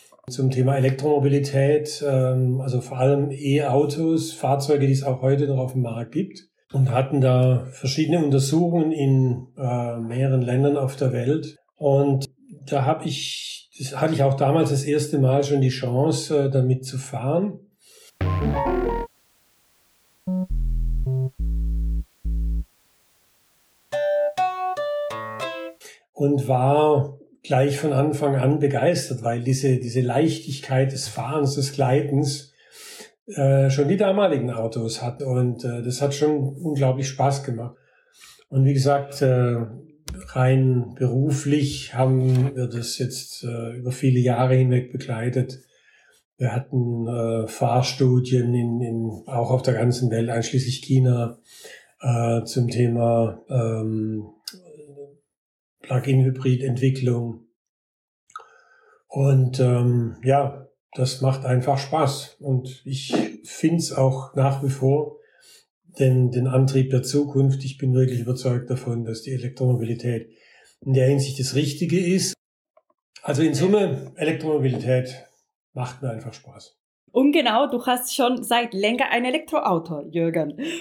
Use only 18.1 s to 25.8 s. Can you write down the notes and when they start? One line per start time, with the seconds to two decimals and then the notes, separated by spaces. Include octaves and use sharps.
18.21 F#2 D#3 C6
18.41 C#2 A2 D3
18.54 C#5 A5 A#5
18.65 E1 C4 F4 F#4
18.85 A#4 A#5
20.27 F#3
20.50 E1
21.06 C3
21.39 A1
22.25 A1
23.92 D4 G5
24.38 F#4
24.77 D5
25.10 A2
25.40 E4 C5 E5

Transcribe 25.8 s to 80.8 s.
und war gleich von Anfang an begeistert, weil diese, diese Leichtigkeit des Fahrens, des Gleitens äh, schon die damaligen Autos hat. Und äh, das hat schon unglaublich Spaß gemacht. Und wie gesagt, äh, rein beruflich haben wir das jetzt äh, über viele Jahre hinweg begleitet. Wir hatten äh, Fahrstudien in, in, auch auf der ganzen Welt, einschließlich China, äh, zum Thema ähm, Plug-in-Hybrid-Entwicklung. Und ähm, ja, das macht einfach Spaß. Und ich finde es auch nach wie vor den, den Antrieb der Zukunft. Ich bin wirklich überzeugt davon, dass die Elektromobilität in der Hinsicht das Richtige ist. Also in Summe, Elektromobilität macht mir einfach Spaß. Und genau, du hast schon seit länger ein Elektroauto, Jürgen.